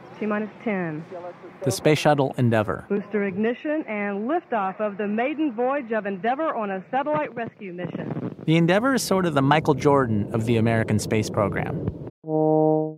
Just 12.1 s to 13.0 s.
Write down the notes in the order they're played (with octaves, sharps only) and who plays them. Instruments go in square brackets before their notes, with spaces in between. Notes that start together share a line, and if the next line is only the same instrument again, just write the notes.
[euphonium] D#3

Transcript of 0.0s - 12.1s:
T minus 10. the Space Shuttle Endeavour. Booster ignition and liftoff of the maiden voyage of Endeavour on a satellite rescue mission. The Endeavour is sort of the Michael Jordan of the American space program.